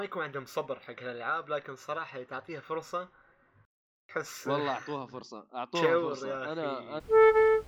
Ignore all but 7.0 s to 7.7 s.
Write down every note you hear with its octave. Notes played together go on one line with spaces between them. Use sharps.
A4
A4